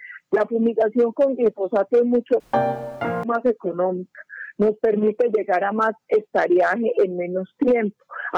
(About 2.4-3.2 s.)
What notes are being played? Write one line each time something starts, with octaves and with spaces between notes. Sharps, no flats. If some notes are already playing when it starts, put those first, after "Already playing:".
C3 A#3 D5 G5
A#2 F3 A#3 F5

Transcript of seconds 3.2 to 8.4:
más económica, nos permite llegar a más hectareaje en menos tiempo.